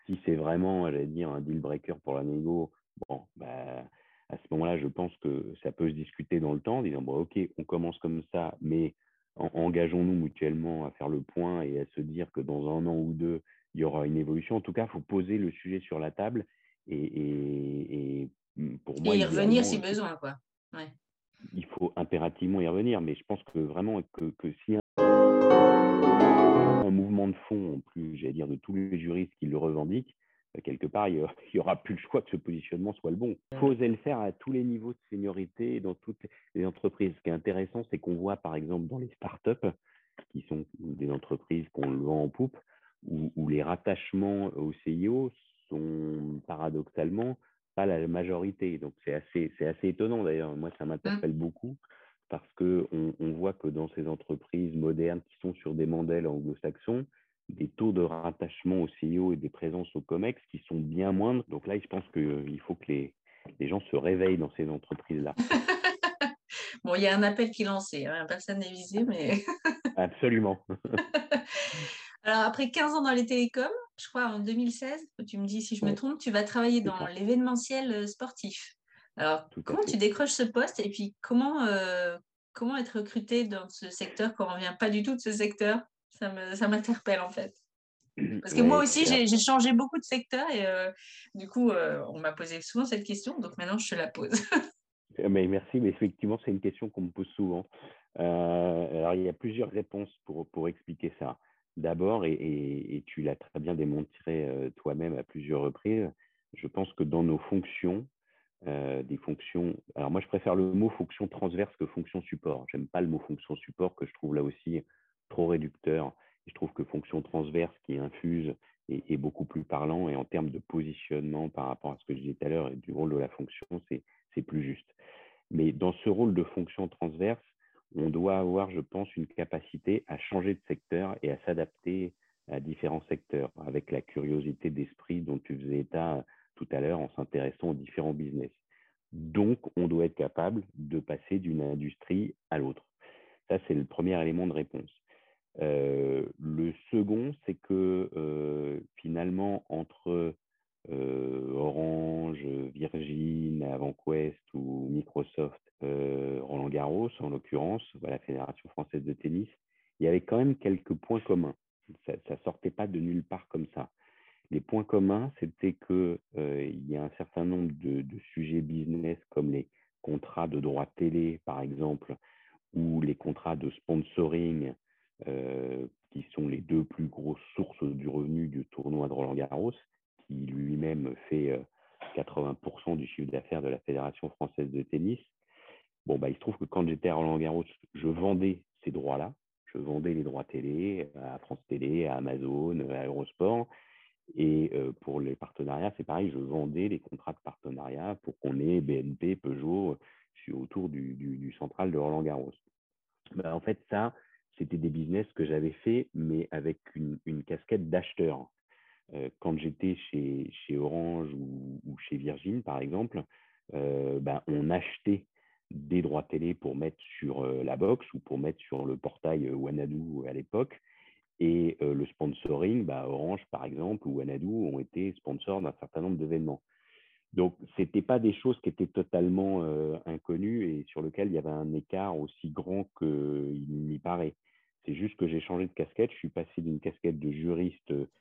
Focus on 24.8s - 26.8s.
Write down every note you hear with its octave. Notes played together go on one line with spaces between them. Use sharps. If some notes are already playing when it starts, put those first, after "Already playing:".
D#3 G#3 C4 G#4 C5
C5
D#3 F#3 C4 F#4 A4
C#3 G#3 C4 F#4 A4
E4 G#4
F#4
C3 E3 G#3 C4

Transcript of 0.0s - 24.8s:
Si c'est vraiment, j'allais dire, un deal breaker pour la négo, bon, bah, à ce moment-là, je pense que ça peut se discuter dans le temps, en disant, bon, OK, on commence comme ça, mais engageons-nous mutuellement à faire le point et à se dire que dans un an ou deux, il y aura une évolution. En tout cas, il faut poser le sujet sur la table et, et, et pour moi. Et y revenir si besoin, quoi. Ouais. Il faut impérativement y revenir, mais je pense que vraiment que, que s'il y a